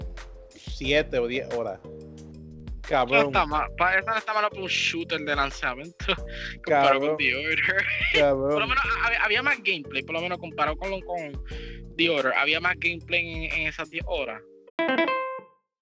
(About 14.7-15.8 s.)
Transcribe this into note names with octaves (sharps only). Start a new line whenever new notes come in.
E4
C4
E4
C5